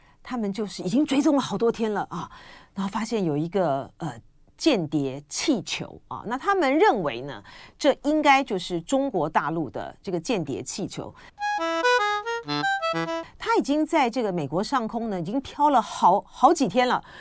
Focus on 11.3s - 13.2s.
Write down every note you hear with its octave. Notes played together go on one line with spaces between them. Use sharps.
G#5
E4
B4
G#4
A#4
D3
G5
E5
E3
E4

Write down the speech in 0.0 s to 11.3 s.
他们就是已经追踪了好多天了啊，然后发现有一个呃间谍气球啊，那他们认为呢，这应该就是中国大陆的这个间谍气球，